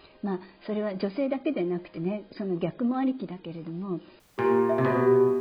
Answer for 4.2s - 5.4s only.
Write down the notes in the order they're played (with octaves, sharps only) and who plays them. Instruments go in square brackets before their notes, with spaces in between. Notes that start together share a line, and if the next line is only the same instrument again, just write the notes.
[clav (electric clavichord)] A#2 [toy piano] G4
[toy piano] E5
[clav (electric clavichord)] C3
B2
[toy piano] G4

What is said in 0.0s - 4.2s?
まあ、それは女性だけでなくてねその逆もありきだけれども